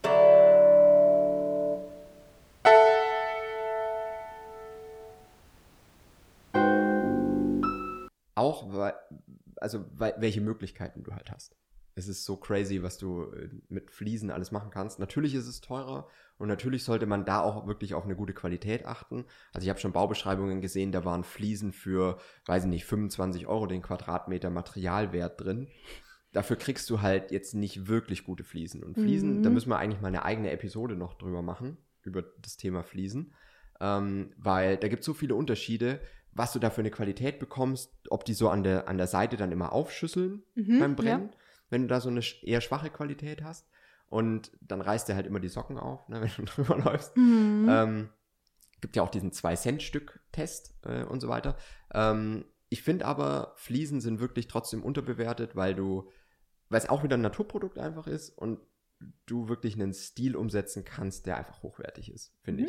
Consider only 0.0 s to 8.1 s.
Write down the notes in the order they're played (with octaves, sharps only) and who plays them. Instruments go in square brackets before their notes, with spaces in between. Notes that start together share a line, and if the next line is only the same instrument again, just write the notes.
[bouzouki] D3 F#3 E4 D5
[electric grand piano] A4 E5 F#5
[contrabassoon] G#2 [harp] F#4 C5 G5
[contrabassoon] G1
[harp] E6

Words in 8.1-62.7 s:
Auch, weil, also weil, welche Möglichkeiten du halt hast. Es ist so crazy, was du äh, mit Fliesen alles machen kannst. Natürlich ist es teurer und natürlich sollte man da auch wirklich auf eine gute Qualität achten. Also ich habe schon Baubeschreibungen gesehen, da waren Fliesen für, weiß ich nicht, 25 Euro den Quadratmeter Materialwert drin. Dafür kriegst du halt jetzt nicht wirklich gute Fliesen. Und Fliesen, Mhm. da müssen wir eigentlich mal eine eigene Episode noch drüber machen, über das Thema Fliesen. Ähm, weil da gibt es so viele Unterschiede, was du da für eine Qualität bekommst, ob die so an der, an der Seite dann immer aufschüsseln Mhm, beim Brennen, wenn du da so eine eher schwache Qualität hast. Und dann reißt er halt immer die Socken auf, ne, wenn du drüber läufst. Mhm. Ähm, gibt ja auch diesen 2-Cent-Stück-Test äh, und so weiter. Ähm, ich finde aber, Fliesen sind wirklich trotzdem unterbewertet, weil du, weil es auch wieder ein Naturprodukt einfach ist und du wirklich einen Stil umsetzen kannst, der einfach hochwertig ist, finde Mhm.